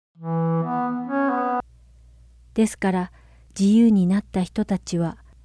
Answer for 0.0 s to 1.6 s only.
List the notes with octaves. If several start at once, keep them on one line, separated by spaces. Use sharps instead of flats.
E3
B3
C#4
B3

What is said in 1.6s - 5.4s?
ですから自由になった人たちは